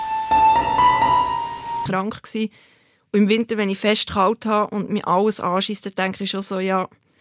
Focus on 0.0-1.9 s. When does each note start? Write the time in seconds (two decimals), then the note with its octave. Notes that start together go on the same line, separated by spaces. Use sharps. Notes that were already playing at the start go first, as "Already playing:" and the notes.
Already playing: A5
0.31 A5
0.56 A#5
0.78 B5
1.02 A#5